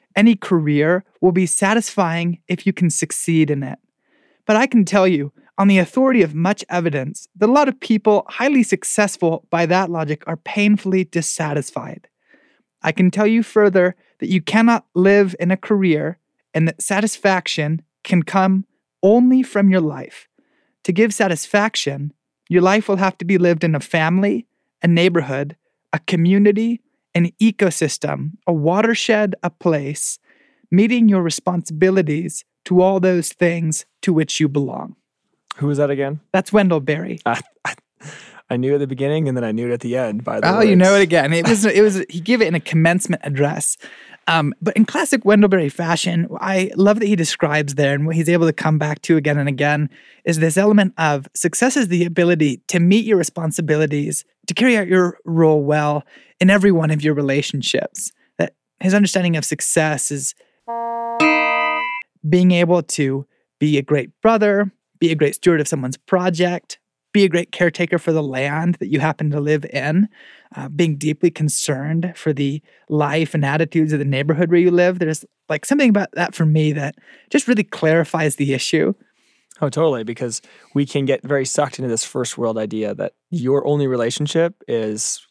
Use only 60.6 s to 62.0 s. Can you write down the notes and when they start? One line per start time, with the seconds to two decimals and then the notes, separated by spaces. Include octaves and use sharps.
60.68 A#3
61.20 D#4 B5 C7 D7 E7